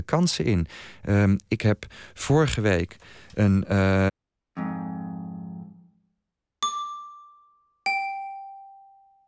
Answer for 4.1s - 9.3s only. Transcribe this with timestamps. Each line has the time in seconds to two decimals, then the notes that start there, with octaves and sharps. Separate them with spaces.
4.57 F2 G#2
6.63 D6
7.86 G5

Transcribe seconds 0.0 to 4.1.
kansen in. Ehm, ik heb vorige week een, eh,